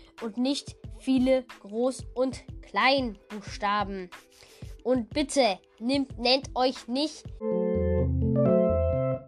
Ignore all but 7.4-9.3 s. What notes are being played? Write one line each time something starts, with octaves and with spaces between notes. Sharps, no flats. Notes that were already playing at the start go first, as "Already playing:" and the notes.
Already playing: A3 A4 C5
F#3
E2
C3
A3
D5
F#3 C5 E5
E2
C3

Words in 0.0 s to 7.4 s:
und nicht viele Groß- und Kleinbuchstaben. Und bitte nimmt, nennt euch nicht